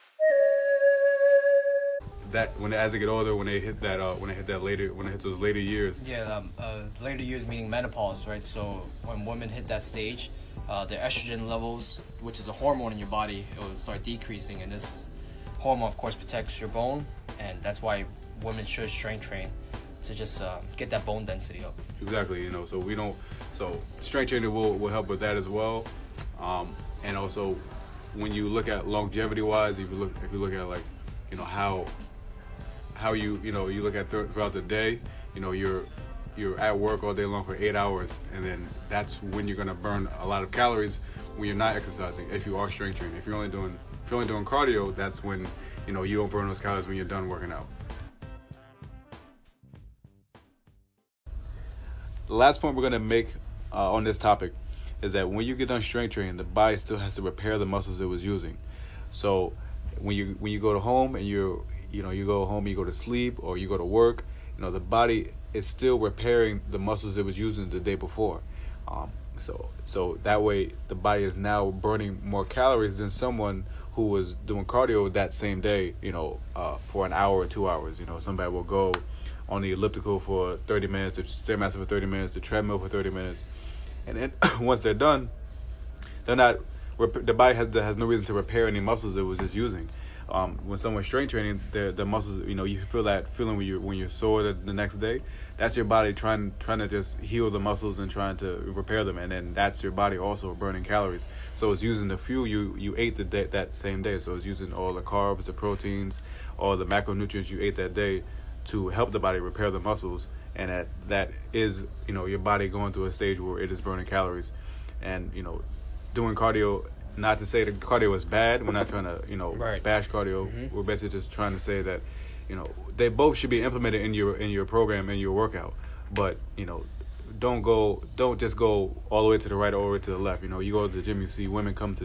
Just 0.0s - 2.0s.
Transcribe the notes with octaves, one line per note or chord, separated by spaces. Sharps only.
D#5
C#5